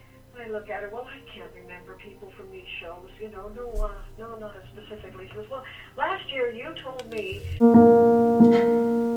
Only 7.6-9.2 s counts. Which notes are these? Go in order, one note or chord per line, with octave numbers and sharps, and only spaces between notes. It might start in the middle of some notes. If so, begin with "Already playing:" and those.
Already playing: A#3
A#3
A#3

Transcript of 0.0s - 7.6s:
I look at her, well, I can't remember people from these shows, you know, no, uh, no, not specifically. She goes, well, last year you told me